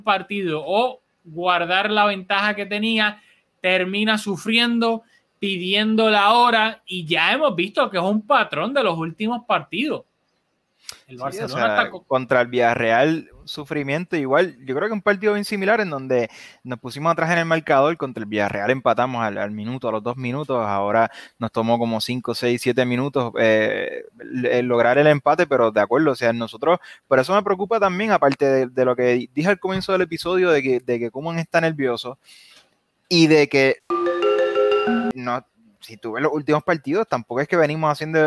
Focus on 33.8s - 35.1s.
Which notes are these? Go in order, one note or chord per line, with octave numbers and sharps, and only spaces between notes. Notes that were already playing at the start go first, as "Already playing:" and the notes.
F4
C5
G#4
C5
G#4
G#4
A#3